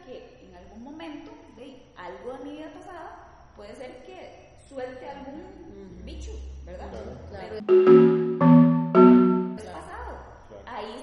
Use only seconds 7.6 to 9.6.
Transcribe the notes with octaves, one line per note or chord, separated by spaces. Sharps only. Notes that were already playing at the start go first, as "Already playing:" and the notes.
Already playing: G#3
F#4
E3 A#3 C#4 F#4
E3 B3
F#3 B3 F#4